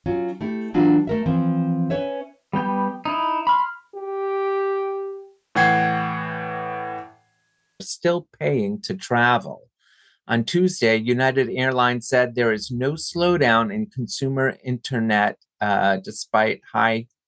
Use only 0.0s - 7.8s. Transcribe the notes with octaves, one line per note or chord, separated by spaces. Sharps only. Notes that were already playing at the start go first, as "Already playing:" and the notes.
F#3 C#4 F4
A3 E4 G4
E3 F#3 D4 F4
A3 A#4 E5
E3 F3 C4
C#4 B4 C#5 E5
G3 B3 G5 G6
D#4 E4
B5 C6 F6
G4
A2 E3 F#5 G5 G#6 C7